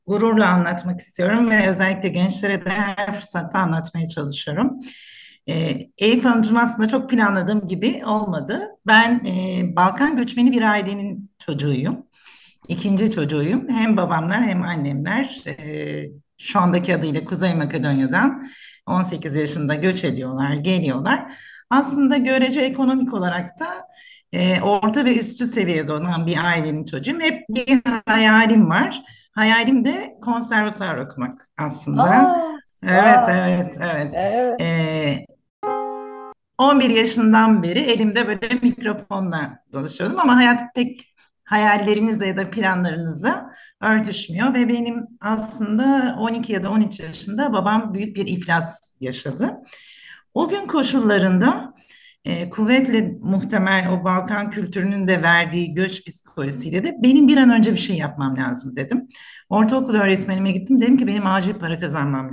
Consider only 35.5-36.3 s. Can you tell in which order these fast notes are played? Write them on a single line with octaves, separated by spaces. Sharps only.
G#4 C4 C5